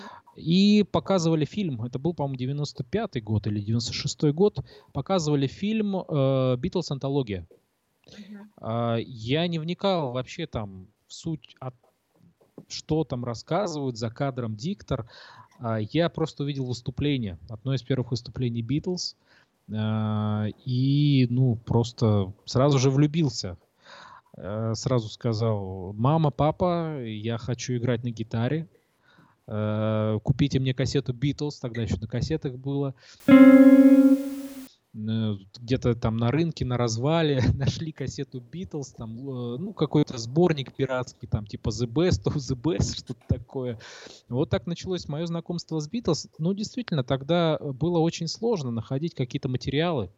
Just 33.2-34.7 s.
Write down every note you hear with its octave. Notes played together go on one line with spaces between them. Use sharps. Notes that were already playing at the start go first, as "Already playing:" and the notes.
C4 C#4